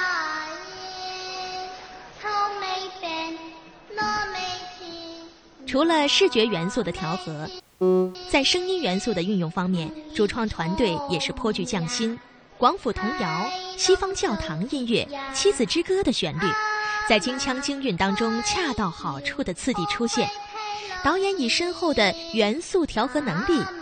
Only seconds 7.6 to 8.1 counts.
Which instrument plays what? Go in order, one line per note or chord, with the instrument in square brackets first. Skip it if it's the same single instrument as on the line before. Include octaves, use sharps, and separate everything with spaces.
[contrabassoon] F#3